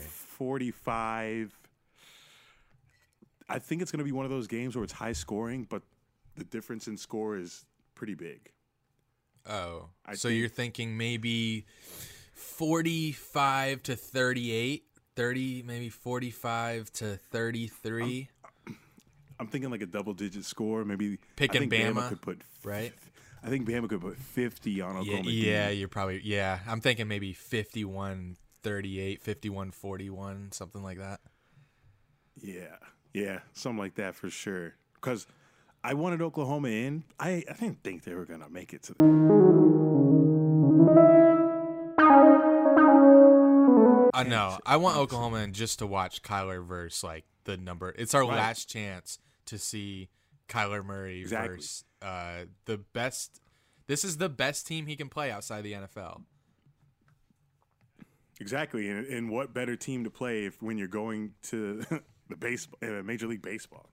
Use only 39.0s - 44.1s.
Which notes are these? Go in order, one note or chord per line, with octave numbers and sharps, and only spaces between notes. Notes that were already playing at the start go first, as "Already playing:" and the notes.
Already playing: D#3
G#3
F#3
E3
D#3
C#3
D#3
C#3
D#3
E3
D#4
E4
D#4
C#4
D#4
C#4
D#4
C#4
B3
A3
B3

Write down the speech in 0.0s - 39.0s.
45. I think it's going to be one of those games where it's high scoring, but the difference in score is pretty big. Oh, I so think- you're thinking maybe 45 to 38, 30, maybe 45 to 33, I'm thinking like a double digit score. Maybe I think Bama, Bama, could put right? I think Bama could put 50 on Oklahoma. yeah, D. you're probably yeah. I'm thinking maybe 51 38, 51 41, something like that. yeah, yeah, something like that for sure. Because I wanted Oklahoma in. I, I didn't think they were gonna make it to the.